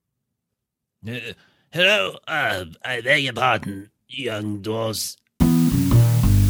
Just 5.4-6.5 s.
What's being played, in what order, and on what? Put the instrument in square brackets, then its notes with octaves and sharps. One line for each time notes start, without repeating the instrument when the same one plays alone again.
[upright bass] E3 B3
F#2 C3
A#2 D#3
G1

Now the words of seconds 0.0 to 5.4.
Uh, hello, uh, I beg your pardon, young dwarves.